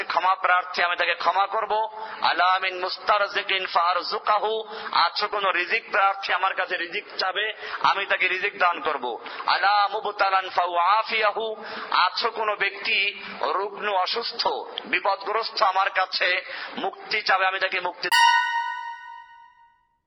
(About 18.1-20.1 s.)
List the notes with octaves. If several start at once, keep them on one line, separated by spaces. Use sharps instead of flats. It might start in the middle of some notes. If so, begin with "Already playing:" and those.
A#5 B5 F#6 A#6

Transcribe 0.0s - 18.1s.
ক্ষমা প্রার্থী, আমি তাকে ক্ষমা করব। আলা মিন মুস্তারজিকিন ফারজুকাহু আছো কোন রিজিক প্রার্থী আমার কাছে রিজিক চাবে, আমি তাকে রিজিক দান করব। আলা মুবতালান কোন ব্যক্তি রুগ্ন অসুস্থ, বিপদগ্রস্ত আমার কাছে মুক্তি চাবে, আমি তাকে মুক্তি